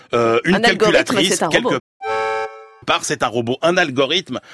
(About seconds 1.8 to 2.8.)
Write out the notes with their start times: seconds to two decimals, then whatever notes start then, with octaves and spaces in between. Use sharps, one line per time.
2.02 G5
2.05 A4
2.09 C#5